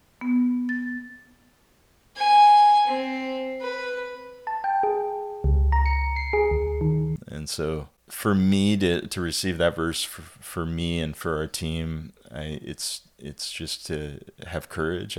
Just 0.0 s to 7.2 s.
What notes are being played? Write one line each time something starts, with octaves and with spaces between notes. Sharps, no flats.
B3
A6
G#5
C4
B4
A5
G5
G#4
C#2
A#5
C#7
C7
G#4
D2
D#3